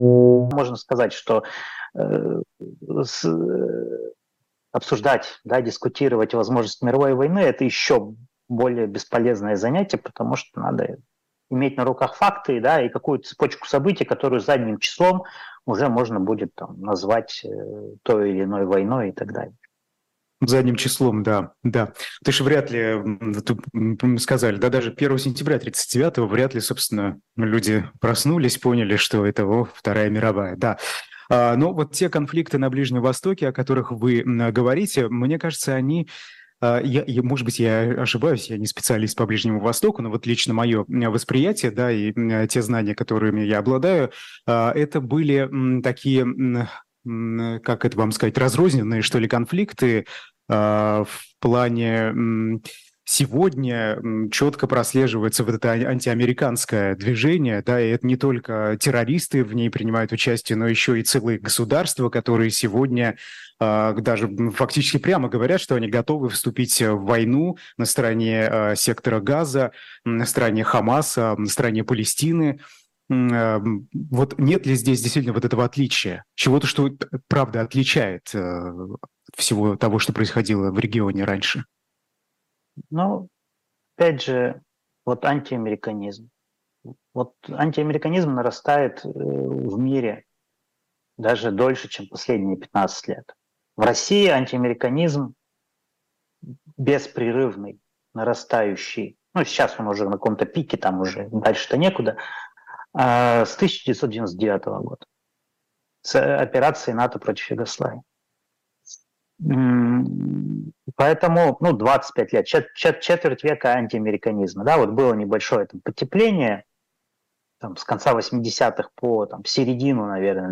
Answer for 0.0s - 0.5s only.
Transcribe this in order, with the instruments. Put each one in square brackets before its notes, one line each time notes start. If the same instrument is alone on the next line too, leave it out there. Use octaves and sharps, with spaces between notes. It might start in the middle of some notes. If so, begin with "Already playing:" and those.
Already playing: [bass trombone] B2